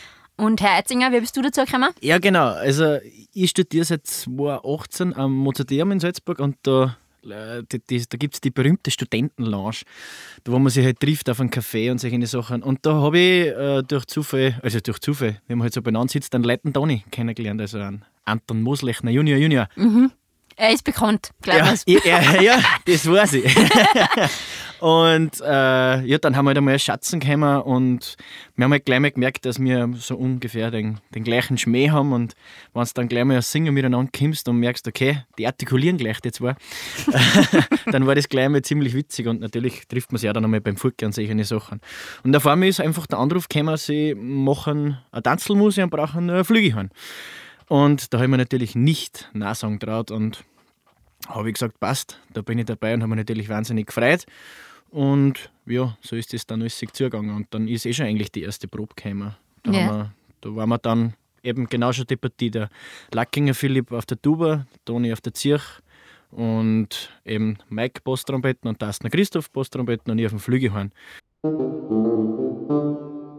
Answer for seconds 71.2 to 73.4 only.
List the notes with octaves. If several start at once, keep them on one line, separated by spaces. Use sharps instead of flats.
D#3
C3
A2
A#2
A2
C3
D3